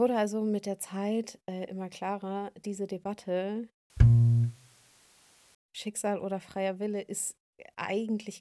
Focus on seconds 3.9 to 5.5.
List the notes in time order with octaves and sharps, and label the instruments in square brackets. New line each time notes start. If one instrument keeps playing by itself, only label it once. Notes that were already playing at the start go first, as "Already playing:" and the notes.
[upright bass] A#2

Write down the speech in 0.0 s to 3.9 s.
wurde also mit der Zeit äh, immer klarer, diese Debatte,